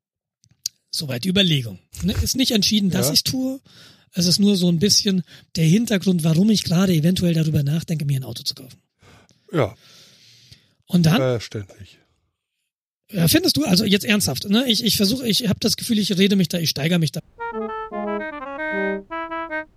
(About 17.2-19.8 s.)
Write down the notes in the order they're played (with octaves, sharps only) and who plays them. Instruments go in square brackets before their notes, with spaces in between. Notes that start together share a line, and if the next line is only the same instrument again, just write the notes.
[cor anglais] A#4
[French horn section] A3 [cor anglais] A4
[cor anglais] G#4
A4
[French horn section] G#3 [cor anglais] F4
[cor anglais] E4
D#4
D4
C4
C#4
D#4
[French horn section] G3
[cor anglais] E4
E4
D#4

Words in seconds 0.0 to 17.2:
Soweit die Überlegung. Ne? Ist nicht entschieden, dass ja. ich tue. Es ist nur so ein bisschen der Hintergrund, warum ich gerade eventuell darüber nachdenke, mir ein Auto zu kaufen. Ja. Und dann. Verständlich. Ja, findest du, also jetzt ernsthaft, ne? Ich, ich versuche, ich habe das Gefühl, ich rede mich da, ich steigere mich da